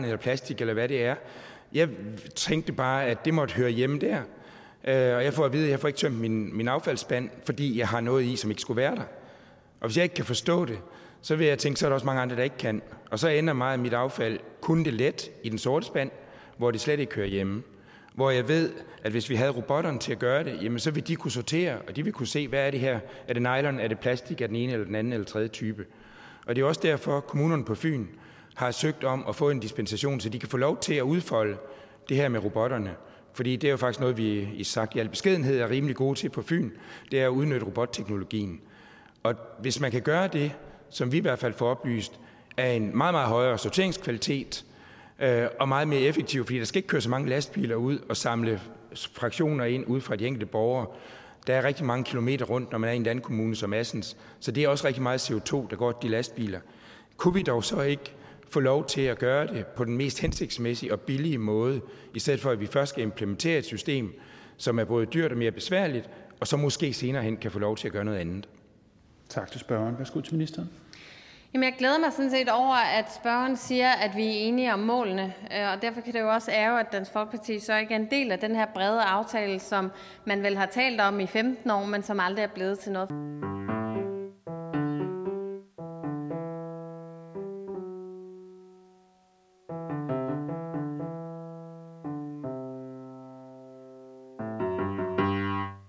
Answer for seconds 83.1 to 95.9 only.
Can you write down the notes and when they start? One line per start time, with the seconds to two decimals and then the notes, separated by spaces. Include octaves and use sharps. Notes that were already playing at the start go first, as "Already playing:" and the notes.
Already playing: D3
83.42 G2
83.68 A2
83.95 G3
84.47 E3
84.73 D3
85.00 F#3
85.25 G3
85.78 E3
86.03 D3
86.30 E3
87.35 G3
87.68 G3
87.74 F#3
89.69 E3
89.89 D3
90.09 C3
90.28 D3
90.48 E3
90.74 D3
90.99 E3
92.04 D3
92.44 C3
94.39 A2
94.60 F#2
94.78 G2
94.98 F#2
95.18 G2